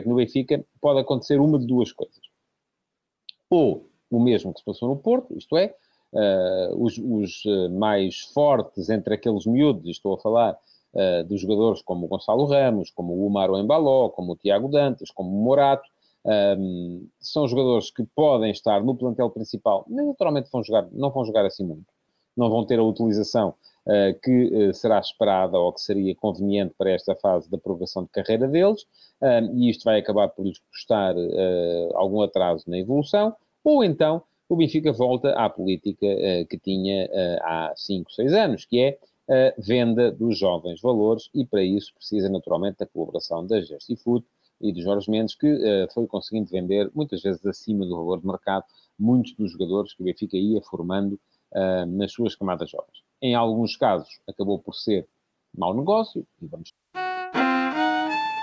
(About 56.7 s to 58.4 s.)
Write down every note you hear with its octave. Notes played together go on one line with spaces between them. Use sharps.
F#4
C4 F4
D#4 F#5
A5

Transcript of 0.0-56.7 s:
que no Benfica pode acontecer uma de duas coisas. Ou o mesmo que se passou no Porto, isto é, os, os mais fortes entre aqueles miúdos, estou a falar uh, dos jogadores como o Gonçalo Ramos, como o Umar Embaló, como o Tiago Dantas, como o Morato, um, são jogadores que podem estar no plantel principal, naturalmente vão jogar, não vão jogar assim muito. Não vão ter a utilização uh, que uh, será esperada ou que seria conveniente para esta fase da aprovação de carreira deles, um, e isto vai acabar por lhes custar uh, algum atraso na evolução, ou então o Benfica volta à política que tinha há 5, 6 anos, que é a venda dos jovens valores, e para isso precisa naturalmente da colaboração da Gestifood, e de Jorge Mendes, que uh, foi conseguindo vender, muitas vezes acima do valor de mercado, muitos dos jogadores que o Benfica ia formando uh, nas suas camadas jovens. Em alguns casos, acabou por ser mau negócio, e vamos